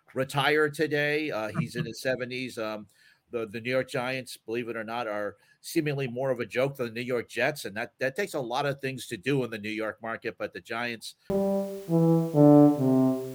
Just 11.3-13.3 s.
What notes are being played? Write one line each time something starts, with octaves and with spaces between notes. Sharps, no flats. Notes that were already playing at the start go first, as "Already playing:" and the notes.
Already playing: G3
E3
D3
C3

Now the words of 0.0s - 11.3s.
retire today. Uh, he's in his 70s. Um, the, the New York Giants, believe it or not, are seemingly more of a joke than the New York Jets, and that that takes a lot of things to do in the New York market. But the Giants